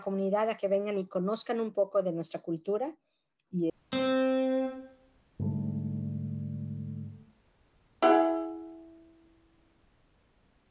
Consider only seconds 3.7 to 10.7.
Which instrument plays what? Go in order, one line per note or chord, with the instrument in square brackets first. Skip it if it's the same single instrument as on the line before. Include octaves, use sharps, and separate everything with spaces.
[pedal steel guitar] C4
[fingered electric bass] G#2 D3 G3 A3
[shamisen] E4 G#4 F#5